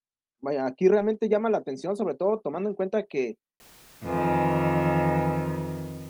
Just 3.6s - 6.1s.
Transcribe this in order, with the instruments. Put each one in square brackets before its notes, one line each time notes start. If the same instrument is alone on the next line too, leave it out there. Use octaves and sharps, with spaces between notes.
[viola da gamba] F2 D#3 [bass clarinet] E3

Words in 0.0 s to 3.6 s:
aquí realmente llama la atención, sobre todo tomando en cuenta que